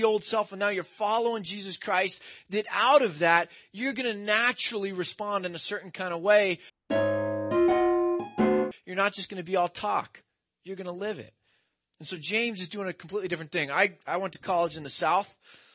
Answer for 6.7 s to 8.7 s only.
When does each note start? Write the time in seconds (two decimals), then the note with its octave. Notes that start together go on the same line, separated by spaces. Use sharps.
6.90 G#2 D#4 C#5 E5
7.51 F4 D#5
7.68 F4 D#5 F#5
8.19 G#5
8.38 D3 A3 B3 F#4 C5